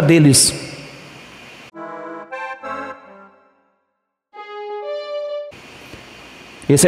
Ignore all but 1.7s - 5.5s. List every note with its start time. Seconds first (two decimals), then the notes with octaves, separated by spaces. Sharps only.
1.74 D#3 E3 G#3 E4
2.32 C5 G5 A5
2.63 F2 A3 C#4 C5 C#5 E6
3.05 G3
4.35 G#4
4.84 D5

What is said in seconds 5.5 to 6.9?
Esse